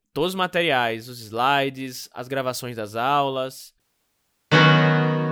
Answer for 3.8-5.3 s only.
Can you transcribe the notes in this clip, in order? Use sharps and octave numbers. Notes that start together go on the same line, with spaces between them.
D#3 F#3 B3 C#4 D#4 F#4